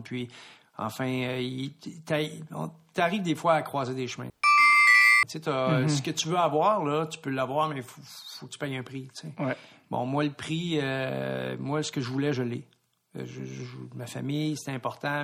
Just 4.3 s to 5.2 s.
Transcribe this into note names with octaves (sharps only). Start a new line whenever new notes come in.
D6 D7
C7
C7
B6
D7
C7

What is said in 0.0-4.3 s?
Puis Enfin, euh, t'arrives des fois à croiser des chemins.